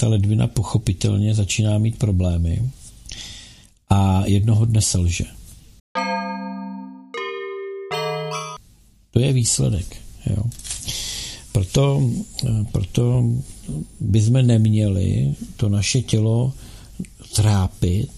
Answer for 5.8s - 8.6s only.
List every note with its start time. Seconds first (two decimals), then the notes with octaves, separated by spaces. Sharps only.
5.95 G3 C4 A#5
7.14 G4 A#4
7.91 D#3 A4 D#5 A#5 G7
8.31 B5 C#6 D#6 E6 D7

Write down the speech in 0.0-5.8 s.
ta ledvina pochopitelně začíná mít problémy a jednoho dne selže.